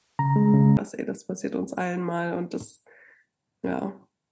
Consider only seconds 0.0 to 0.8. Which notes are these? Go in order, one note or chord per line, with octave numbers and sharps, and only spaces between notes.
C#3 A#5
G#3
C#3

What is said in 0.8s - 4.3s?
was, ey, das passiert uns allen mal und das, ja.